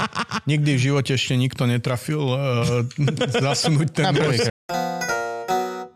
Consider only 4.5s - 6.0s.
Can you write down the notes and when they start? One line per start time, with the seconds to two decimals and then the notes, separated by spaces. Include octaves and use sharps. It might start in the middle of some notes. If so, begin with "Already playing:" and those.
4.69 F3 B3
5.01 B4
5.09 A#2 A#4
5.49 F#3 B3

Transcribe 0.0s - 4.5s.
Nikdy v živote ešte nikto netrafil uh, zasunúť ten Na prvýkrát.